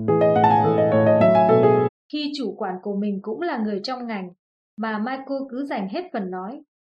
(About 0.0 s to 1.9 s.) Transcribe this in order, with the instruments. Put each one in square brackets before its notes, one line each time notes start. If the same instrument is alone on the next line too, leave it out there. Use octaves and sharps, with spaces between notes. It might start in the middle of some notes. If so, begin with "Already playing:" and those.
Already playing: [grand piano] A2
E3 G#4
D#5
A2 F#5
A5
G#5
E3 A4
D#5
A2 C#5
D#5
F#3 E5
G#5
B2 A4
G#4